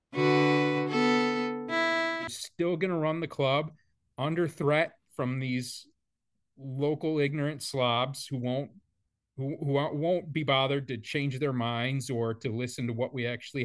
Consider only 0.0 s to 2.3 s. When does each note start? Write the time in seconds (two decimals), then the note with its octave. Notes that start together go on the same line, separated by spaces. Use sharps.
0.15 D3 F#4 B4
0.89 B3 A4
1.70 E4